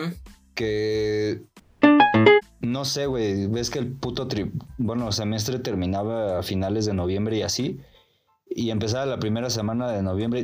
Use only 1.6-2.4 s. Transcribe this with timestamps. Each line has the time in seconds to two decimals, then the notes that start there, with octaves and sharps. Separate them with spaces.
1.83 D4
2.00 G#5
2.14 A2
2.26 G#4